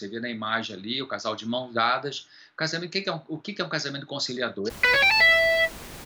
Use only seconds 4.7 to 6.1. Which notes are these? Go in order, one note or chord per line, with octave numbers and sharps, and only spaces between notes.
B4
C#5
G5
A5
E5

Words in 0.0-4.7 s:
Você vê na imagem ali o casal de mãos dadas. Casamento, o que é um, o que é um casamento conciliador?